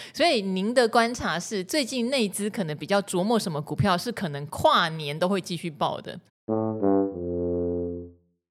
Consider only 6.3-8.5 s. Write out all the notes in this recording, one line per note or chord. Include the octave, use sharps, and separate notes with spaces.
A2
G2
F2